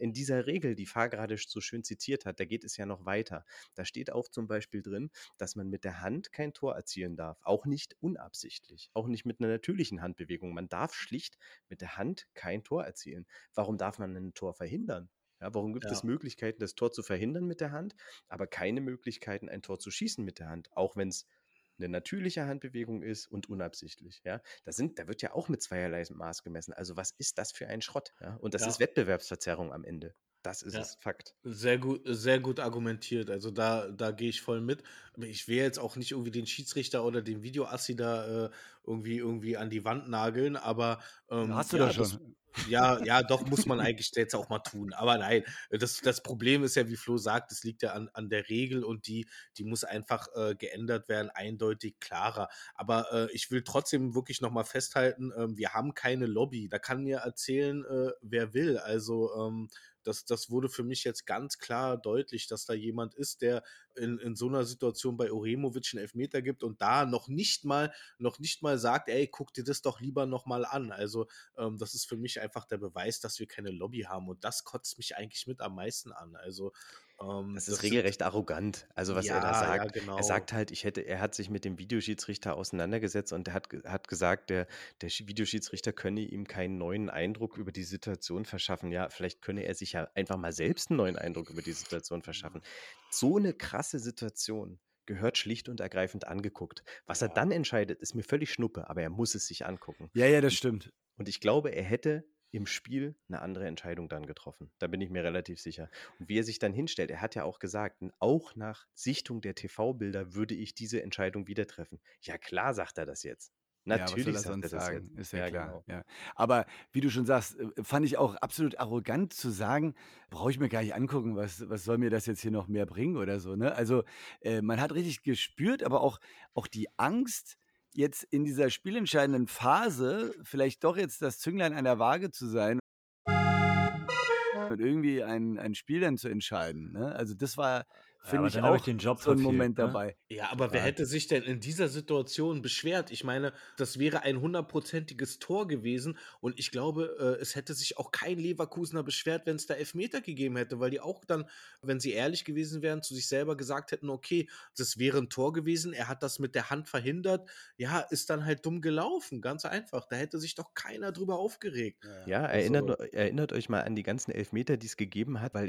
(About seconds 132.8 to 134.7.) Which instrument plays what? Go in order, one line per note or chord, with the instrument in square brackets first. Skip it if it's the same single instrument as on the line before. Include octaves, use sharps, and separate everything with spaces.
[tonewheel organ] G2 D3 F#3 [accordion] G#4 F5
[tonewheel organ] D#3
[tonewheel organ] B4 C5 [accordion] B5 D#6 F6
[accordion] A#4 [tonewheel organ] B4 G#6
[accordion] G#3